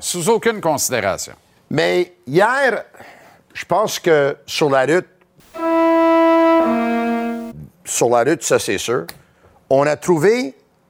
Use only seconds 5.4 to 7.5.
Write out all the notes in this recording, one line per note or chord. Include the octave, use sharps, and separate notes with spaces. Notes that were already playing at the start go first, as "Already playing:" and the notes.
E4
A#3